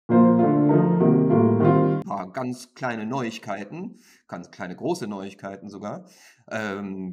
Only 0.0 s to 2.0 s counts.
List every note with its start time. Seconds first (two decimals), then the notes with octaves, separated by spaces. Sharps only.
0.09 A#2 F3 A#3 F4 C5
0.39 D3 A3 D4 F4
0.69 F3 A3 D#4 A#4
1.00 C3 D#3 G3 A#3
1.30 A2 G3 A#3 F4
1.60 D#3 G3 C4 F4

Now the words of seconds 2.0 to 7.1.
paar ganz kleine Neuigkeiten, ganz kleine große Neuigkeiten sogar. Ähm,